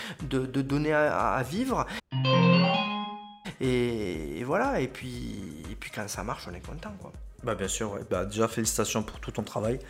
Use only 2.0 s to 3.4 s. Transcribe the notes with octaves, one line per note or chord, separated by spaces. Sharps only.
C3
C5
F3 A#4
C5
G#3 C#5
G5
G#3 G#5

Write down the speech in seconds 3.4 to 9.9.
Et, voilà, et puis, et puis quand ça marche, on est content. Quoi. Bah bien sûr, bah, déjà félicitations pour tout ton travail.